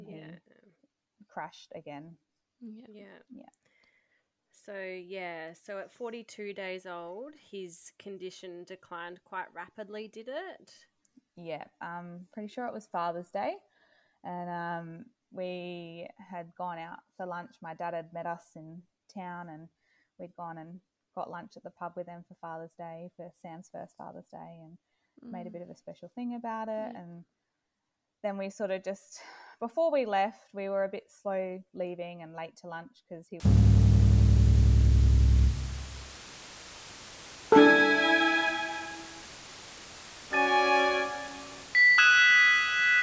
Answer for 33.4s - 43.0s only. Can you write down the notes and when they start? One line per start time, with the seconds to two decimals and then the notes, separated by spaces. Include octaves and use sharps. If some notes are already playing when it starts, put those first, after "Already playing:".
33.45 C2 G#2 G3
37.52 D4 E4 A4 G#5
40.33 C#4 F#4 D5 G#5 A6 D#7
41.75 B6
41.98 D#6 E6 F#6 G#6 D#7 E7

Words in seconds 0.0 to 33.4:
yeah. He crashed again. yeah, Yeah. Yeah. So, yeah, so at 42 days old, his condition declined quite rapidly, did it? Yeah, I'm pretty sure it was Father's Day, and um, we had gone out for lunch. My dad had met us in town, and we'd gone and got lunch at the pub with them for Father's Day, for Sam's first Father's Day, and made a Mm. bit of a special thing about it. Yeah. And then we sort of just, before we left, we were a bit slow leaving and late to lunch because he